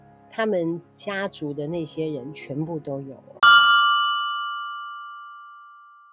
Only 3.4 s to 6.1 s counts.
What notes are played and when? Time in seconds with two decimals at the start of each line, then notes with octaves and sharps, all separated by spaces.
3.43 D6 F6 F#7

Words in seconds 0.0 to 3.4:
他们家族的那些人全部都有，